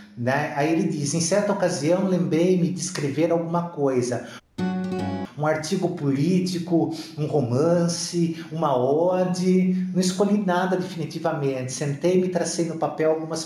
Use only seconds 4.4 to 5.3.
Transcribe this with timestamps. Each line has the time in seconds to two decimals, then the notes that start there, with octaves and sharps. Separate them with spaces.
4.58 F#3 D4 F#4
4.84 G4
4.92 F#4
4.99 G2 C#4 E4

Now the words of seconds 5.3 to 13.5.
um artigo político, um romance, uma ode. Não escolhi nada definitivamente. Sentei-me, tracei no papel algumas